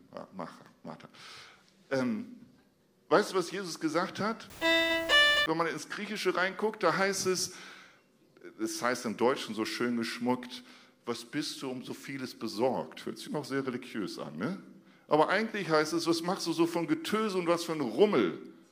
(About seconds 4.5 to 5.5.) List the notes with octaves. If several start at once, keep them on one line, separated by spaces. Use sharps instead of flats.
E4
D5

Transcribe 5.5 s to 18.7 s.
Wenn man ins Griechische reinguckt, da heißt es, es heißt im Deutschen so schön geschmuckt, was bist du um so vieles besorgt? Hört sich noch sehr religiös an, ne? Aber eigentlich heißt es, was machst du so von Getöse und was für ein Rummel?